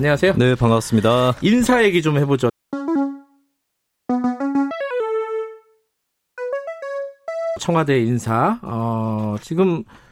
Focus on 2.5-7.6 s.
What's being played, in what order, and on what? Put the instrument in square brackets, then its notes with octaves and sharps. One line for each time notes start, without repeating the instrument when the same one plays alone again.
[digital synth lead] C#4
E4
C#4
B3
B3
C#4
C#4
E5
C#5
B4
A4
B4
C#5
E5
C#5
E5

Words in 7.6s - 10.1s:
청와대 인사. 어, 지금